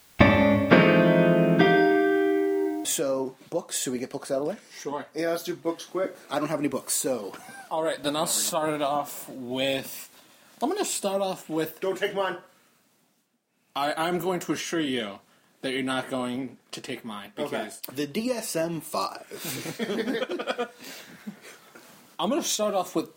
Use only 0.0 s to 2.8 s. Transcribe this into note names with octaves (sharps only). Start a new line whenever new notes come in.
G#2 C#4 D4
E3 F3 G#3 A3 C4 D#4
D#4 G4 F5